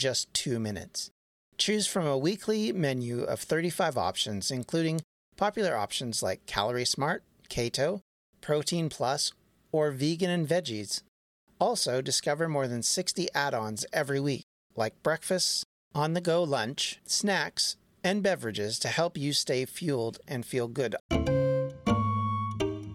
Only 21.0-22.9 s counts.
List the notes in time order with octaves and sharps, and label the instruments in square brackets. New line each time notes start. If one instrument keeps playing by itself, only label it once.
[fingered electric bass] D#2 [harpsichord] A2 C4 E4
[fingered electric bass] C#3 [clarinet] C5 [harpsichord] G5
[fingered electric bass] G#2 A3 [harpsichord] A#3 D4 A#4 [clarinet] C#6
[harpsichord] D#4 G4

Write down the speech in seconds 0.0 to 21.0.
just two minutes. Choose from a weekly menu of 35 options, including popular options like Calorie Smart, Keto, Protein Plus, or Vegan and Veggies. Also, discover more than 60 add ons every week, like breakfast, on the go lunch, snacks, and beverages to help you stay fueled and feel good